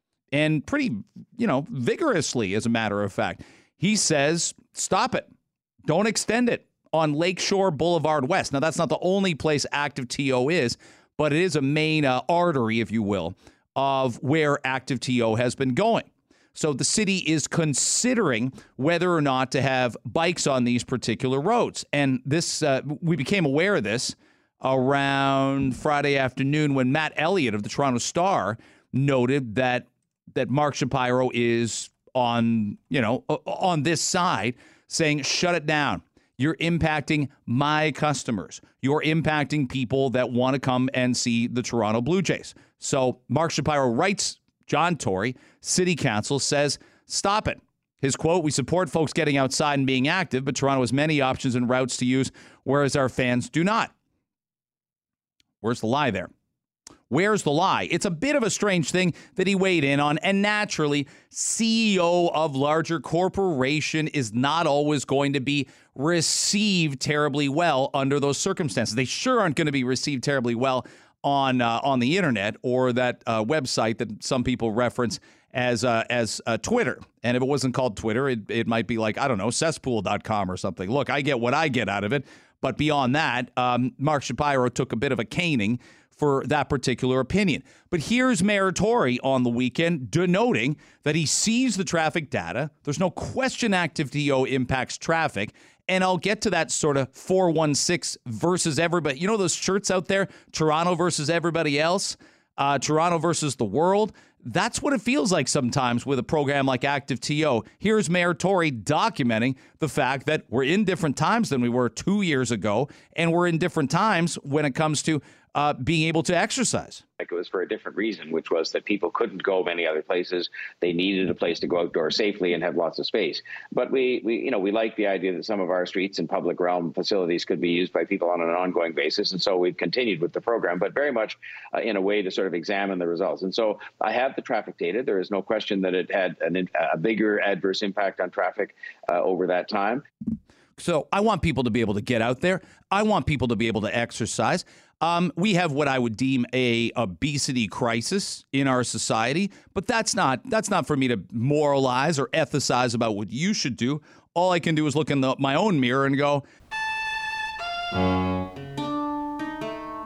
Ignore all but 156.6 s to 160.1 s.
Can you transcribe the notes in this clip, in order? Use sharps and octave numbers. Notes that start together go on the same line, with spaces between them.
A5
F5
F#2 C#4
C#3
D4
D#4
A3